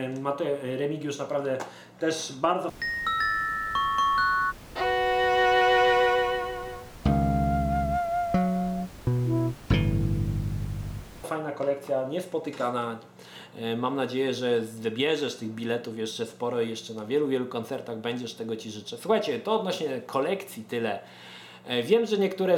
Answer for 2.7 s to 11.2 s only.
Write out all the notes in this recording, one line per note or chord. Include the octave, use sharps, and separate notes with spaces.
A#6
E6
A6
C#6
C#6
F#6
F#4 B4
C#2 D#3 F5
F#3
B2
E4
G1 A2 C#3 E3